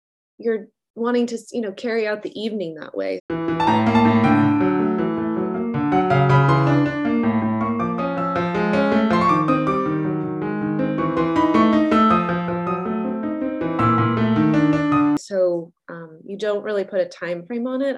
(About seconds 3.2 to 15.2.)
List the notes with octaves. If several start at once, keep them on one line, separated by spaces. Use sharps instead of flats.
E3
E3
A5
A2 A#5
A#3
A5
A2
D3 G5
D3
F#3
A3
E3
A3
F#3
A#3
D3
F#3 F#5
C#3 F5
C#3 B5
E3 C6
D4
D4
A#3
A2
A2
A#3 C#6
F3 D6
C#4 D#6
F3 E6
F3
G#3
C#4
A3
F3 C6
C#6
D#3 D6
C4 D#6
G3 D6
D#3
F#3
D#3
G#3
D#3
C4
E3 C#6
E3 C6
D#4 B5
A3 C#6
D#4
A3 E6
F3 D#6
F3
F3
F#3 D#6
A3
C4
D#4
C4
E3
A#2 E6
A#2
A3
D#3
D4
D4
D3 D#6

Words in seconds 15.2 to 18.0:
So um, you don't really put a time frame on it.